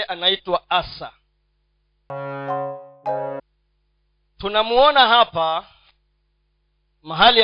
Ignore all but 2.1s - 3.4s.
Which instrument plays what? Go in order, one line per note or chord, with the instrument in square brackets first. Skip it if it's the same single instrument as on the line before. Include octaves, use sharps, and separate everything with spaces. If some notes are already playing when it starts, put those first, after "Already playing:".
Already playing: [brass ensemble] C#3 [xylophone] C#5 F#5
[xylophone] C#5 F#5 C6
[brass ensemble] C#3 [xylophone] C5 D#5 G#5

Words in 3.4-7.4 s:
Tunamuona hapa mahali